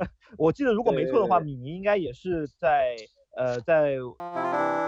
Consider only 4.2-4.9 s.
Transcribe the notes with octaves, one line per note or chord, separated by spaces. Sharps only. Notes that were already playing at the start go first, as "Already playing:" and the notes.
Already playing: F3
C3 E4
F4
D4 E4
E3